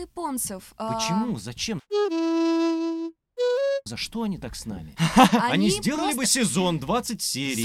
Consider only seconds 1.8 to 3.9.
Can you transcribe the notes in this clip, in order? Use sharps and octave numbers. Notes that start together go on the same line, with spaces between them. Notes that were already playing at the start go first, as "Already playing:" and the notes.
G#4
G4
E4
B4
C#5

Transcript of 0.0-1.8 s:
японцев. А, Почему? Зачем?